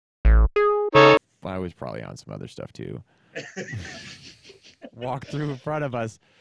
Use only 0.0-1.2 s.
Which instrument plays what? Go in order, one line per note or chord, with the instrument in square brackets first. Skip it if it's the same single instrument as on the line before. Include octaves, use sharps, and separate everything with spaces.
[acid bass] A1
G#4
[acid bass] C#3 [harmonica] D#4 A4 C#5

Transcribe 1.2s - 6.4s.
I was probably on some other stuff too. walk through in front of us,